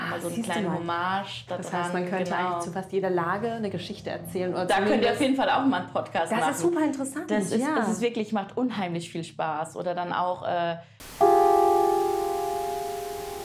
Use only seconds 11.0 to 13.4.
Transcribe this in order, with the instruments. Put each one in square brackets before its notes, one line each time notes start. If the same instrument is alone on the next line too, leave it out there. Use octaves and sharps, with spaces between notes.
[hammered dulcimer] F4 G4 G#4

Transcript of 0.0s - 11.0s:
so Ah. siehst du kleine mal. Hommage da Das heißt, man könnte genau. eigentlich zu fast jeder Lage eine Geschichte erzählen. Oder Da könnt ihr auf jeden Fall auch mal einen Podcast Das machen. ist super interessant. Das ist, ja. das ist wirklich, macht unheimlich viel Spaß. Oder dann auch äh,